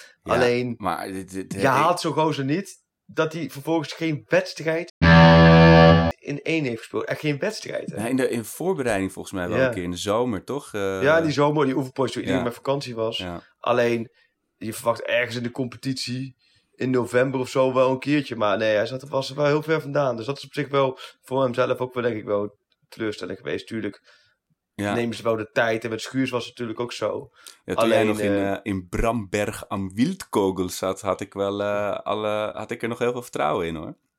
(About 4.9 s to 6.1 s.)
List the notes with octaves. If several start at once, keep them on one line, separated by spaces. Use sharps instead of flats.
E2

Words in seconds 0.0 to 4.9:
ja, Alleen, Maar dit, dit, je haalt zo'n gozer niet dat hij vervolgens geen wedstrijd